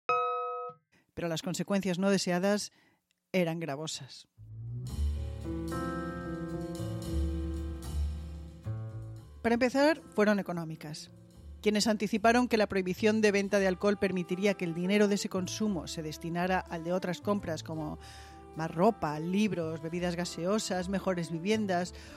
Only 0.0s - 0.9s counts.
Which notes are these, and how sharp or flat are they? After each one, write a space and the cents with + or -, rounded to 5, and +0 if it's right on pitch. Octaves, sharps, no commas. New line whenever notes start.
B4 -10 F5 +35 D#6 +40